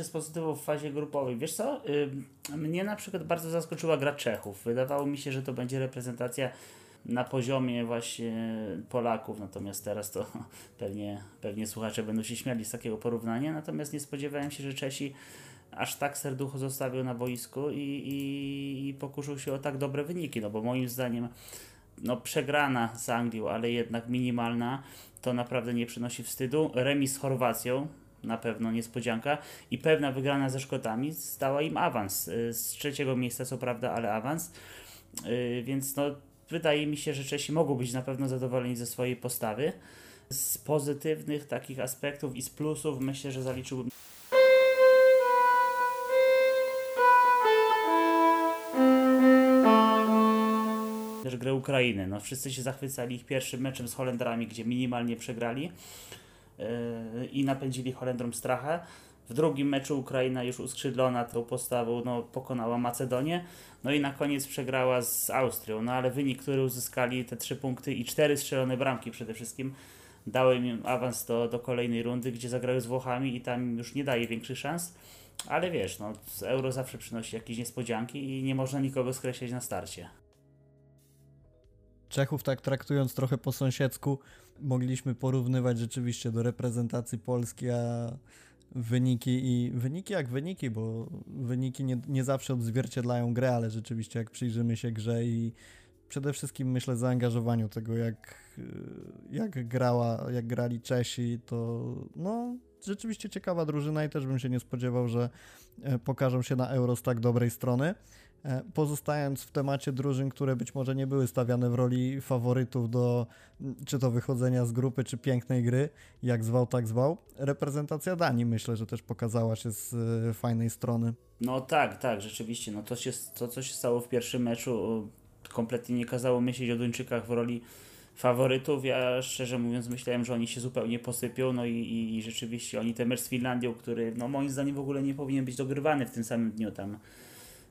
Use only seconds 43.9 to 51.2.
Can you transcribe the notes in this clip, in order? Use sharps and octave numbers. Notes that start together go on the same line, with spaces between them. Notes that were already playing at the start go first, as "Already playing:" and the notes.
C5
C5
B4
C5
B4
A4
E4
C4
C4
A3
A3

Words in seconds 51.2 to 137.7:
też grę Ukrainy. No, wszyscy się zachwycali ich pierwszym meczem z Holendrami, gdzie minimalnie przegrali yy, i napędzili Holendrom strachę. W drugim meczu Ukraina już uskrzydlona tą postawą no, pokonała Macedonię. No i na koniec przegrała z Austrią. No ale wynik, który uzyskali, te trzy punkty i cztery strzelone bramki przede wszystkim, dały im awans do, do kolejnej rundy, gdzie zagrały z Włochami i tam już nie daje większych szans. Ale wiesz, no, euro zawsze przynosi jakieś niespodzianki i nie można nikogo skreślać na starcie. Czechów tak traktując trochę po sąsiedzku, mogliśmy porównywać rzeczywiście do reprezentacji Polski, a wyniki i wyniki jak wyniki, bo wyniki nie, nie zawsze odzwierciedlają grę, ale rzeczywiście jak przyjrzymy się grze i przede wszystkim myślę zaangażowaniu tego, jak, jak grała, jak grali Czesi, to no rzeczywiście ciekawa drużyna i też bym się nie spodziewał, że e, pokażą się na Euro z tak dobrej strony. E, pozostając w temacie drużyn, które być może nie były stawiane w roli faworytów do czy to wychodzenia z grupy, czy pięknej gry, jak zwał, tak zwał, reprezentacja Danii myślę, że też pokazała się z e, fajnej strony. No tak, tak, rzeczywiście. No to, się, to co się stało w pierwszym meczu, kompletnie nie kazało myśleć o Duńczykach w roli faworytów. Ja szczerze mówiąc myślałem, że oni się zupełnie posypią, no i, i, rzeczywiście oni ten mecz z Finlandią, który no moim zdaniem w ogóle nie powinien być dogrywany w tym samym dniu tam.